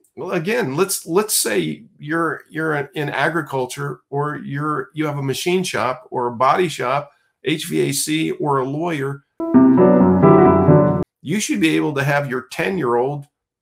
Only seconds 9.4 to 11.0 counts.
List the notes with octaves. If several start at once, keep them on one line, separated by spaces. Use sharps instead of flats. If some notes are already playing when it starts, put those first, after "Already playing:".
Already playing: E4
C3
F#3 B3 D4
F#2
D3 F#3 E4 G4
F#4
F#2 E4
E4
D3 F#3 D4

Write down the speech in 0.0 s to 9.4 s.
well, again, let's let's say you're you're in agriculture or you're you have a machine shop or a body shop, HVAC or a lawyer,